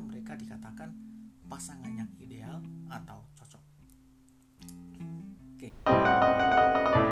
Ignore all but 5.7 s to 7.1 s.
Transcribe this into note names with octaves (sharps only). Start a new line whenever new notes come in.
A2 G3 C4 D#5
F#5
D#5
F#5
F#5
D#5
D#5
D#5
A2 A3 D5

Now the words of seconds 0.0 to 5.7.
mereka dikatakan pasangan yang ideal atau cocok. Oke,